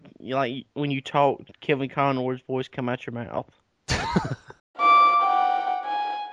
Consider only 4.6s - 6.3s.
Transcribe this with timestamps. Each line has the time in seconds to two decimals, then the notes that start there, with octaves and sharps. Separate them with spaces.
4.77 F5 D6
5.23 F#5 G5
5.85 G#5